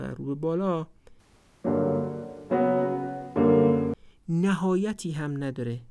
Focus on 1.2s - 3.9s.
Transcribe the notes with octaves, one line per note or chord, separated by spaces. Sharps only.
G2 D3 F#3 A#3
C#3 F#3 B3 F#4
F#2 D3 G3 A#3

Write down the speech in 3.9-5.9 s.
نهایتی هم نداره.